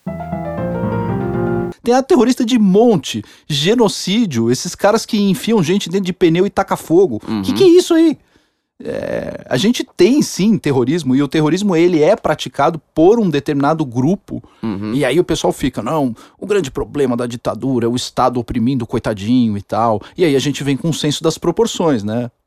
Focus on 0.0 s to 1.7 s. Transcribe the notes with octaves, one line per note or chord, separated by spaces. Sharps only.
E2 E5
F5
E3 E5
D5
A#1 C5
A#4
A2 F3
A#4
C2 G4
F4
A#2 F3 F4
F4